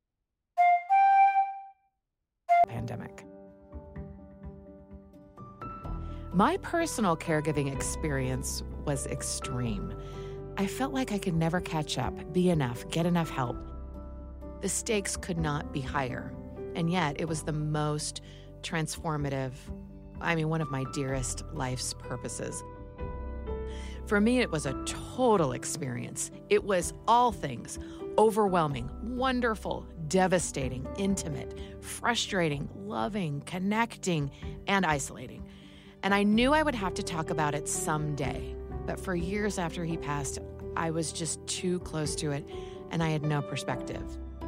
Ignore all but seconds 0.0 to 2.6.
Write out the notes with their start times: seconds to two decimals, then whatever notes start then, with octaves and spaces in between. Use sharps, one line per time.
0.57 F5
0.89 G5
2.49 F5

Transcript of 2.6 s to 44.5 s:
pandemic. My personal caregiving experience was extreme. I felt like I could never catch up, be enough, get enough help. The stakes could not be higher. And yet, it was the most transformative, I mean, one of my dearest life's purposes. For me, it was a total experience. It was all things overwhelming, wonderful, devastating, intimate, frustrating, loving, connecting, and isolating. And I knew I would have to talk about it someday. But for years after he passed, I was just too close to it and I had no perspective.